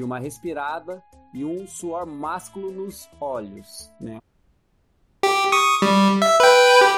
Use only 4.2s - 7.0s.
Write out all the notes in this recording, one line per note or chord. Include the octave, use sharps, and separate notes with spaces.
G4
C#6 D#6
G3
E5
B4 G5
G4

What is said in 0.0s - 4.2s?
uma respirada e um suor másculo nos olhos, né?